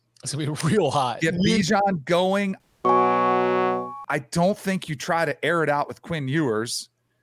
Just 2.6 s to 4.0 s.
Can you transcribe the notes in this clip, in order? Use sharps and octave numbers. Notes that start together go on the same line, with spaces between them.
B2 F#3 G#5 C#6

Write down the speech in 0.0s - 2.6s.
It's gonna be real hot. Get Bijan going.